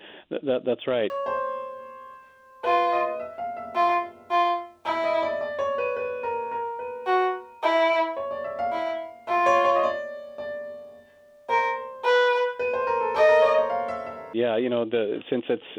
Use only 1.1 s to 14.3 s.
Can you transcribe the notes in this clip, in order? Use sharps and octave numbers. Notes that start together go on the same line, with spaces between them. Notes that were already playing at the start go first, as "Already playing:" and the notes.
Already playing: C#5
C5
F4 B4
D#5
E5
F5
E5
F4 E5
F4
E4 E5
D#5
D5
D5
C#5
B4
B4
A#4
A#4
B4
F#4
E4
C#5
D5
E5
F5
E4
F4 E5
C#5
C#5
D#5
D5
D5
A#4 C5
B4
B4
C5
A#4
A4
A4 D#5
A#4
C#5
C5
F5
E5
E5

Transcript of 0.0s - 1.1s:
That, that's right.